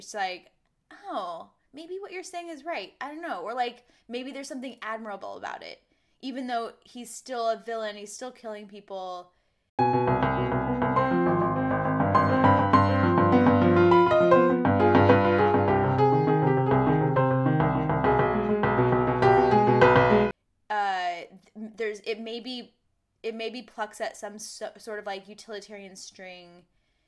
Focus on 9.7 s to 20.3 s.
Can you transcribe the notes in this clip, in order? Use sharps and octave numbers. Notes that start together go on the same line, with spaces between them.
B2 G#5
B2
C2
C2
B2
C2
B3
C2
C4 C6
F3
G#1
G#1
C4
G#1
G#1
G2
G#1 C6
C4
G2 B5
G2
G2 C6
C4
F3
G2
B3
G2
F3
F4
F4 B5
F4 D#5
F3
B3 C5
B3
G2
F4 G#4
G2
G2 B4
F4
F4 G#4
G2
C2 G4
C3
C3 G#4
D#3
D#3 G#4
C3 G4
C3
C2 G#4
D#3 G#4
C3
C3 C5
C3
D#3
C2
D#3
C2
B1 G#4
B1
G#3
G#3
B1
B2
B1
B2
B1 G4
B2
G#3 G#4
B2
B1 B4
B1
G#3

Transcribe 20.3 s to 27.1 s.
Uh there's it maybe it maybe plucks at some so, sort of like utilitarian string